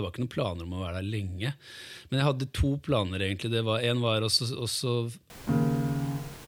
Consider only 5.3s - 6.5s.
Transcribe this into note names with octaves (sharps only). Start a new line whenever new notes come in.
D#2 C#3